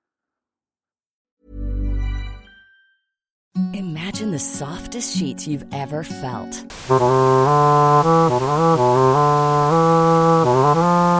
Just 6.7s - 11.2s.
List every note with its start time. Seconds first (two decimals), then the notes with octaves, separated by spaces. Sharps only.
6.90 C3
6.99 B2
7.09 C3
7.46 D3
8.03 E3
8.29 B2
8.40 C3
8.49 D3
8.59 E3
8.77 B2
8.96 C3
9.14 D3
9.71 E3
10.45 B2
10.55 C3
10.64 D3
10.74 E3
10.84 F3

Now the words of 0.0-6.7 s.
Imagine the softest sheets you've ever felt.